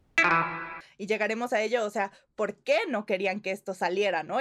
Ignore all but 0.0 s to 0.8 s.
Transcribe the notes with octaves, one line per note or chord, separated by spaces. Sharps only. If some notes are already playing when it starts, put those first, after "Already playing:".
E4
F3
E3